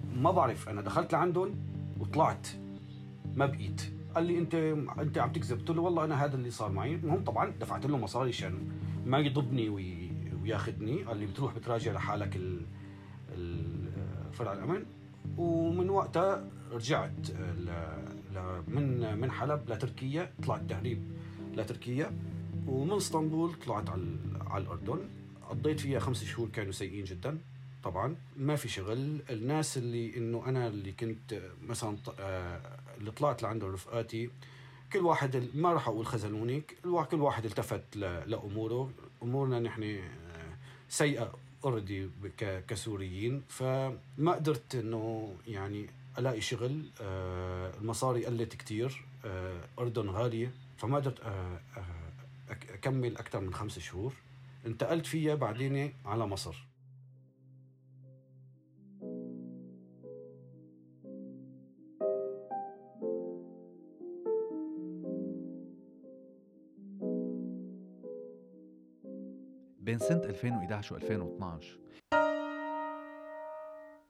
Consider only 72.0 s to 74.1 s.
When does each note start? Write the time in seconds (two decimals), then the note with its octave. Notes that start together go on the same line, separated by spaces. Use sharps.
72.12 D4 D#5 A#5 F6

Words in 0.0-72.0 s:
ما بعرف أنا دخلت لعندهم وطلعت ما بقيت. قال لي انت أنت عم تكذب. قلت له والله أنا هذا اللي صار معي. المهم طبعا دفعت له مصاري عشان ما يضبني وي... وياخذني. قال لي بتروح بتراجع لحالك ال... ال... فرع الأمن. ومن وقتها رجعت ل... ل... من من حلب لتركيا طلعت تهريب لتركيا ومن إسطنبول طلعت على على الأردن. قضيت فيها خمس شهور كانوا سيئين جدا. طبعا ما في شغل. الناس اللي إنه أنا اللي كنت مثلا ط- آه، اللي طلعت لعند رفقاتي كل واحد ما راح أقول خذلوني. كل واحد التفت لأموره. أمورنا نحن آه، سيئة أوريدي كسوريين. فما قدرت إنه يعني ألاقي شغل آه، المصاري قلت كتير آه، أردن غالية. فما قدرت آه، آه، أكمل أكثر من خمس شهور. انتقلت فيها بعدين على مصر. بين سنة 2011 و 2012